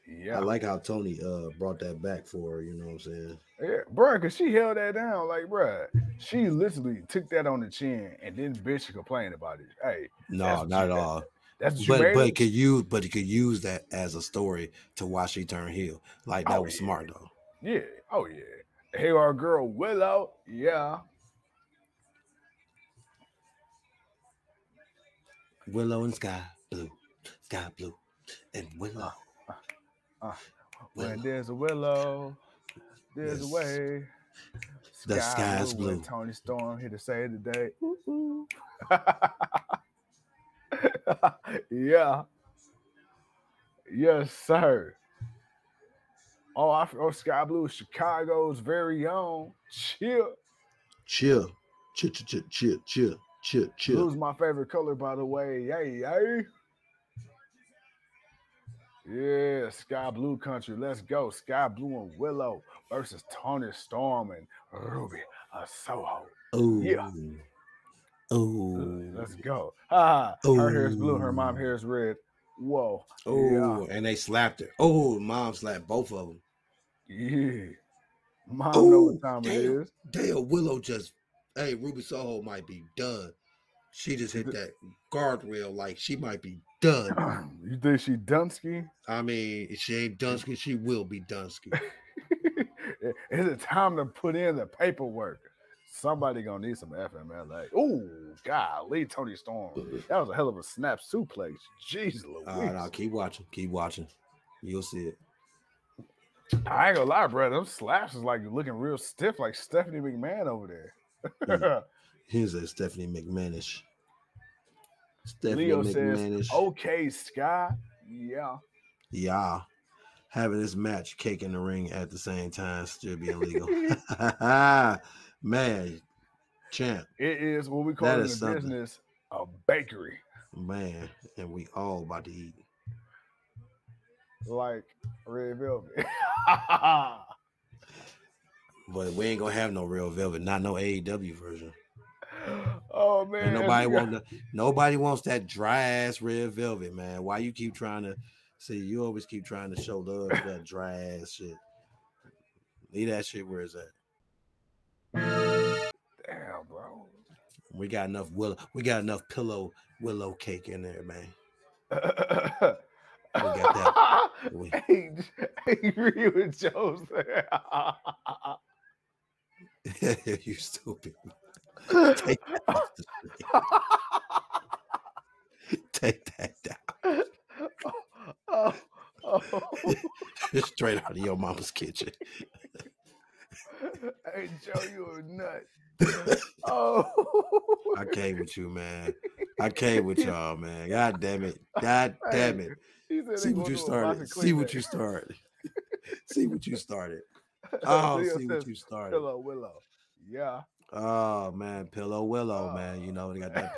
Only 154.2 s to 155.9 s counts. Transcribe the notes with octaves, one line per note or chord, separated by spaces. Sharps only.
A#2 E3 F3 A4 D#5 F6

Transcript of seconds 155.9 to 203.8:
Damn, bro. We got enough willow, we got enough pillow willow cake in there, man. we got We- Hey, hey, agree with Joe there. you stupid. Take that, the. Take that down. oh, oh. Straight out of your mama's kitchen. Hey, Joe, you a nut. Oh, I came with you, man. I came with y'all, man. God damn it. God damn it. See what you started. See what you started. See what you started. Oh, Leo see what you started. Pillow Willow. Yeah. Oh man, pillow willow, man. You know they got that Oh.